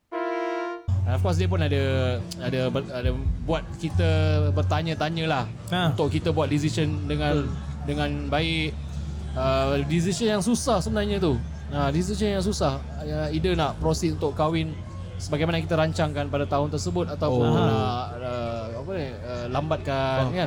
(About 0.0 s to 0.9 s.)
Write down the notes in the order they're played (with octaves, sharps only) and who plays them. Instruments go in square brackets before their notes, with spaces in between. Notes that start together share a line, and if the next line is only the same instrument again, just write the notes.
[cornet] E4 [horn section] F4 A#4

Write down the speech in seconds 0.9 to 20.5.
And of course dia pun ada ada ber- ada buat kita bertanya-tanya lah. Ha. untuk kita buat decision dengan dengan baik. Uh, decision yang susah sebenarnya tu. Uh, decision yang susah. Uh, either nak proceed untuk kahwin sebagaimana kita rancangkan pada tahun tersebut ataupun Oh. nak uh, apa ni uh, lambatkan Ah, kan.